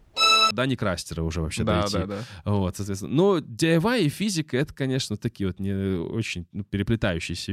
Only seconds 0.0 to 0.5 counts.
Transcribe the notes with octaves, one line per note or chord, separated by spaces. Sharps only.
A3 E6